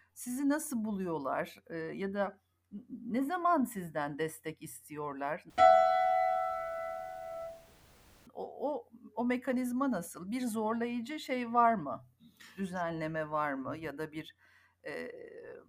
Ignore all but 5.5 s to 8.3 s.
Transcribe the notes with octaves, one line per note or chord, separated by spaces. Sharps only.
E5 F#5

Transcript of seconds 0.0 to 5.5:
Sizi nasıl buluyorlar? E, ya da ne zaman sizden destek istiyorlar?